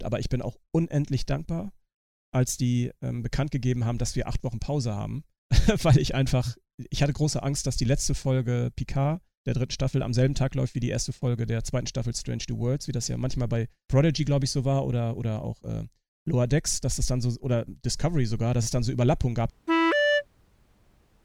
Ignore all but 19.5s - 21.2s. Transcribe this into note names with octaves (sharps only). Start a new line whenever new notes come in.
E4
D5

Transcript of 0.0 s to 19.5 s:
Aber ich bin auch unendlich dankbar, als die ähm, bekannt gegeben haben, dass wir acht Wochen Pause haben, weil ich einfach ich hatte große Angst, dass die letzte Folge Picard der dritten Staffel am selben Tag läuft wie die erste Folge der zweiten Staffel Strange New Worlds, wie das ja manchmal bei Prodigy, glaube ich, so war oder, oder auch äh, Lower Decks, dass es dann so, oder Discovery sogar, dass es dann so Überlappung gab,